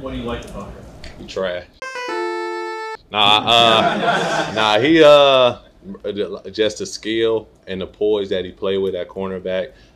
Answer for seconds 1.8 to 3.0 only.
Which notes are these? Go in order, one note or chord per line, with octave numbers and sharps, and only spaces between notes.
C5
B4
F4 A4